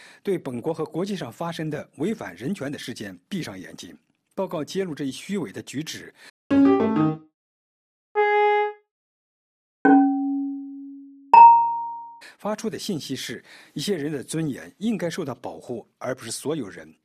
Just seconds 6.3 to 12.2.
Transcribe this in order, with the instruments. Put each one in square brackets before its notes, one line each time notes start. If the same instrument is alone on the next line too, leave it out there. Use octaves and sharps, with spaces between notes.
[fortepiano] C#4
G4
A3
D#3
[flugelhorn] G#4
[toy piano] C#4
A#5